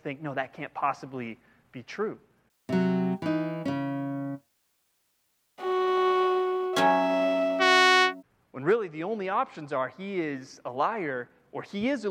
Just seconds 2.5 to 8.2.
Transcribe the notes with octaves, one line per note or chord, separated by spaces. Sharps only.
C3 F#3
E3 D#4
C#3 C#4
F#4
F#3 C#4 E5
F#4